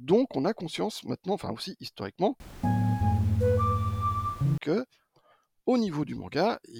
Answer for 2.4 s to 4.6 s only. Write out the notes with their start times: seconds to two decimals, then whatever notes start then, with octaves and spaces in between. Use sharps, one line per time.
2.63 A2 F#3 B3 G#5
3.00 F2 G#2 A3
3.40 B4
3.59 D6
4.41 C#3 E3